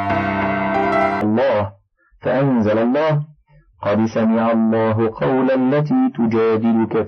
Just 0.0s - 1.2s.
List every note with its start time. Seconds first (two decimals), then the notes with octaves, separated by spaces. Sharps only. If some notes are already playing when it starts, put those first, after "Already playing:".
Already playing: G2 F5
0.10 C2
0.42 C2
0.74 G3 G5
0.83 F5
0.92 E5
1.01 F5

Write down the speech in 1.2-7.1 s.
الله فأنزل الله قد سمع الله قول التي تجادلك